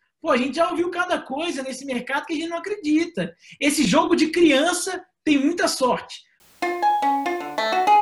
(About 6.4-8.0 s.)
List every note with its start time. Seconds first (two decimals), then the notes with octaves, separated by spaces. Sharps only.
6.62 F4
6.82 G#5
7.02 C#4
7.26 F4
7.40 D3
7.58 A3
7.72 F#4
7.87 G#4